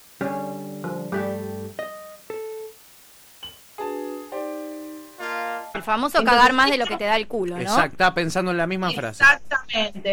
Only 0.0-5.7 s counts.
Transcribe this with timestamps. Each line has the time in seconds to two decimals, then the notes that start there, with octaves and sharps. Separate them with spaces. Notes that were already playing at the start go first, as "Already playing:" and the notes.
0.21 D3 G3 C#4
0.84 F3
1.12 G2 G3 A3 G4
1.79 D#5
2.30 A4
3.43 F#7
3.78 D4 F#4 G#4 B4 A5
4.32 D#4 G4 C5 D5
5.18 A#3 F4 D#5 F5 A5